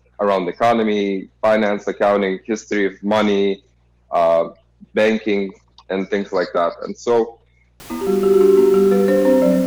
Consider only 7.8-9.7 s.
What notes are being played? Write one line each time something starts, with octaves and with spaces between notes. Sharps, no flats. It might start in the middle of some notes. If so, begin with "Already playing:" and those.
B3 E4
G4
G3 F#4
G3 G4
F#4
D4 G4
B3 G4
G3 G4
G3 B4
D4 C5
C4 C5
F#3 D5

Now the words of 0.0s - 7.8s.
around economy, finance, accounting, history of money, uh, banking, and things like that. And so